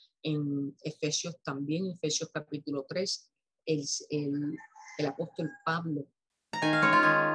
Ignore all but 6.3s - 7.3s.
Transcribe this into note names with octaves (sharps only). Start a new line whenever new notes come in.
A#5
D#3 G#5
F5
G#3 C#4 C#5
F4
D#3 G#4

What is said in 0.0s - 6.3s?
en Efesios también, Efesios capítulo 3, el, el, apóstol Pablo